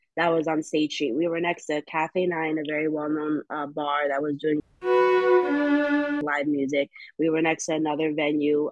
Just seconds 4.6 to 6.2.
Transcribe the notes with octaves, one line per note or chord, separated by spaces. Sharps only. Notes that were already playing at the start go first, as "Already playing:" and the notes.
F#4 B4
D4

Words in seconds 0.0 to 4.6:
that was on State Street. We were next to Cafe Nine, a very well known uh, bar that was doing